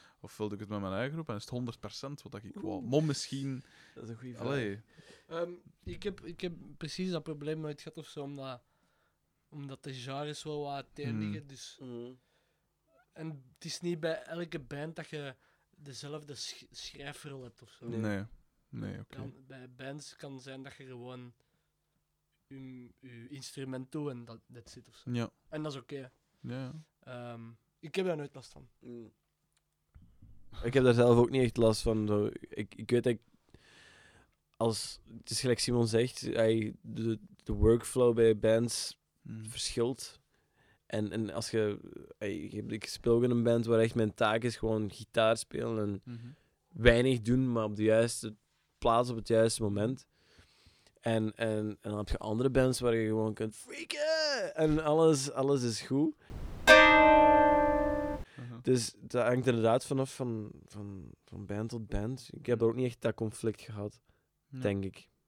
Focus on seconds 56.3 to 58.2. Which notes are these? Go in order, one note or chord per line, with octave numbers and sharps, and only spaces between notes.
D4 D#4 C5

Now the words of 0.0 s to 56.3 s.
of wilde ik het met mijn eigen groep en is het 100% wat dat ik wou. Maar misschien, dat is een goede vraag. Ehm, ik, heb, ik heb precies dat probleem nooit gehad of zo, omdat, omdat de genres wel wat uiteen liggen. Dus, Mhm. en het is niet bij elke band dat je dezelfde sch schrijfrol hebt of zo. Nee. nee, nee, oké. Bij bands kan het zijn dat je gewoon je, je instrument doet en dat dat zit of zo. Ja, En dat is oké. ja, ja. Ehm, ik heb daar nooit last van. Mm. Ik heb daar zelf ook niet echt last van. Zo. Ik, ik weet dat ik, als, het is gelijk Simon zegt, hij, de, de workflow bij bands Hm. verschilt. En, en als je, ik- speel ook in een band waar echt mijn taak is gewoon gitaar spelen en Mhm. weinig doen, maar op de juiste plaats op het juiste moment. En, en, en dan heb je andere bands waar je gewoon kunt freaken en alles, alles is goed.